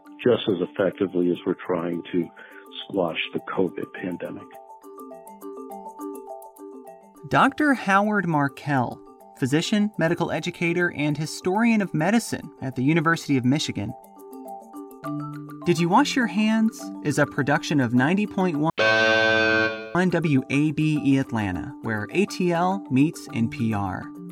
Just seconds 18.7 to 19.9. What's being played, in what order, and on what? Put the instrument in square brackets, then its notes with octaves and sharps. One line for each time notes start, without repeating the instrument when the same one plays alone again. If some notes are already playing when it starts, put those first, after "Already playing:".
[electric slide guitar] A4 C#5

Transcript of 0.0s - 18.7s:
just as effectively as we're trying to squash the COVID pandemic. Dr. Howard Markel, physician, medical educator, and historian of medicine at the University of Michigan, did You Wash Your Hands is a production of 90.1